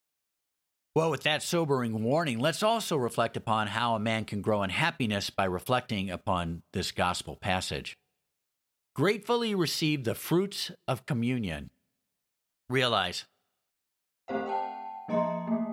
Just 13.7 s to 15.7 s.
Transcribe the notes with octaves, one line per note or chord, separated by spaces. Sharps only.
A3 C4 G4 C5 F5 F#5
F#5 G5 A5
F3 A#3 D#5 A#5 C6 C#7
A3 A#3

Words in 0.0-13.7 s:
Well, with that sobering warning, let's also reflect upon how a man can grow in happiness by reflecting upon this gospel passage. Gratefully receive the fruits of communion. Realize